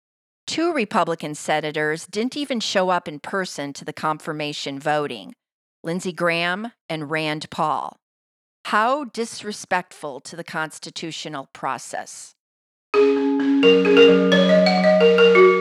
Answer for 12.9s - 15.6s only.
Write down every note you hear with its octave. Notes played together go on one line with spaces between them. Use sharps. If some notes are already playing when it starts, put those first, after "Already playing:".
C#4 G#4
C#4
C#4
F#3 A#4
C#4 G#4
A#4
F#3
F#3 C#5
D#5
F#3
F#5
F#3
D#5
F#3 A#4
A#4
F#3
F#4